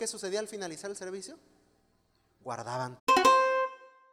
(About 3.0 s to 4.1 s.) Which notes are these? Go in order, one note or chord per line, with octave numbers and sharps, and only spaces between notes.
C5
F#4
C5